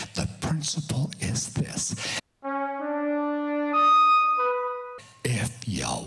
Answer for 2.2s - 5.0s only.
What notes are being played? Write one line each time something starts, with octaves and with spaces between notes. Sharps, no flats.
C#4
D4
D#6
B4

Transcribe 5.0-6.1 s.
if you